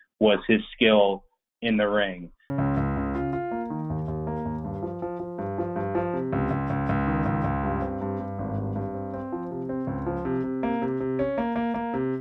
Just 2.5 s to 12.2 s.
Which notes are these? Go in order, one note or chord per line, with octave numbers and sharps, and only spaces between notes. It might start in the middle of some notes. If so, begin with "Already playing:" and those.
Already playing: C#3
C#2
C#2
C#3
F4
F4
A#3
D#3
D#2
D#2
A#3
D#2
G2
F3
F3
F3
G2
F3
G2
F3
C3
C#2
C#2
C#2
C#2
D#3
C#2
C#2
G2
C4
G2
G2
G#1
G2
G2
C4
C4
F3
C3
C4
C#2
F3
C3
C3
A#3
C3
C3
C#4
A#3
A#3
A#3
C3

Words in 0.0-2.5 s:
was his skill in the ring.